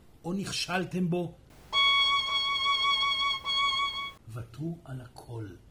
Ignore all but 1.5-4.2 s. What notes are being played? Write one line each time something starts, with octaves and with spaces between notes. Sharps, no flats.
C#6
C#6
C#6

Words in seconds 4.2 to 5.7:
ותרו על הכל.